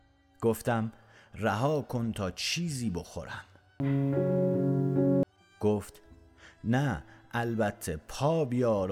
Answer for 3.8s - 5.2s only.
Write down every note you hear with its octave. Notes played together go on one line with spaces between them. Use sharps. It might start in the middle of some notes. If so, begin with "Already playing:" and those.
Already playing: C#3
F#3 C#4
C#3
F#3 C#4